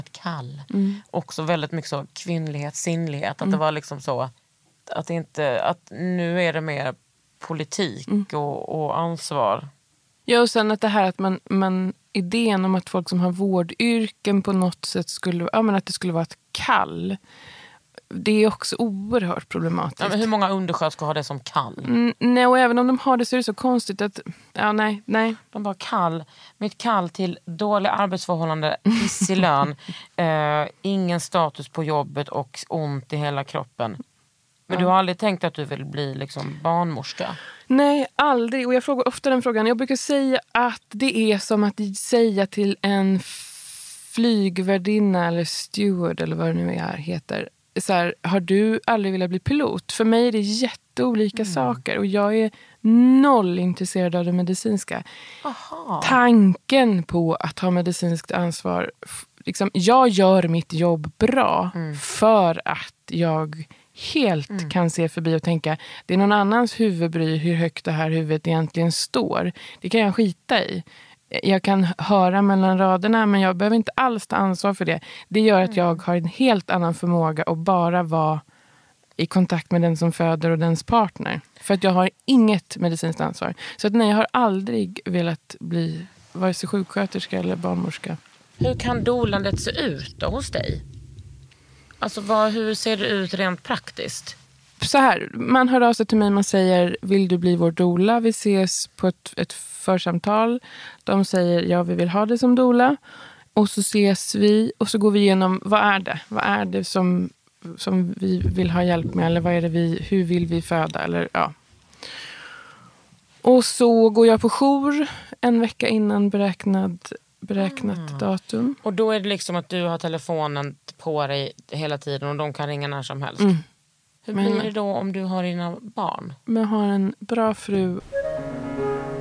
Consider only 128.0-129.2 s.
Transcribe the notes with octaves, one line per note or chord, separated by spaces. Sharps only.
C#5
D#3 D#5
C#3
B2
C#3
C#3 G#4
D#3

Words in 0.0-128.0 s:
ett kall. Också väldigt mycket så kvinnlighet, sinnlighet. Att det var liksom så att, inte, att nu är det mer politik och, och ansvar. Ja, och sen att det här att man, man idén om att folk som har vårdyrken på något sätt skulle, ja, men att det skulle vara ett kall. Det är också oerhört problematiskt. Ja, hur många undersköterskor har det som kall? Mm, nej, och även om de har det så är det så konstigt att, ja nej, nej. De bara kall, mitt kall till dåliga arbetsförhållanden, pissig lön, eh, ingen status på jobbet och ont i hela kroppen. Men du har aldrig tänkt att du vill bli liksom barnmorska? Nej, aldrig. Och jag frågar ofta den frågan. Jag brukar säga att det är som att säga till en flygvärdinna eller steward eller vad det nu är heter. Så här, har du aldrig velat bli pilot? För mig är det jätteolika saker och jag är noll intresserad av det medicinska. Tanken på att ha medicinskt ansvar. Liksom, jag gör mitt jobb bra för att jag helt kan se förbi och tänka det är någon annans huvudbry hur högt det här huvudet egentligen står. Det kan jag skita i. Jag kan höra mellan raderna men jag behöver inte alls ta ansvar för det. Det gör att jag har en helt annan förmåga att bara vara i kontakt med den som föder och dens partner. För att jag har inget medicinskt ansvar. Så att nej, jag har aldrig velat bli vare sig sjuksköterska eller barnmorska. Hur kan dolandet se ut då hos dig? Alltså vad, hur ser det ut rent praktiskt? så här, man hör av sig till mig man säger vill du bli vår doula? Vi ses på ett, ett församtal. De säger ja, vi vill ha det som doula. Och så ses vi och så går vi igenom vad är det? Vad är det som, som vi vill ha hjälp med? Eller vad är det vi, hur vill vi föda? Eller, ja. Och så går jag på jour en vecka innan beräknad, beräknat datum. Och då är det liksom att du har telefonen på dig hela tiden och de kan ringa när som helst. Hur Men- blir det då om du har dina barn? Men jag har en bra fru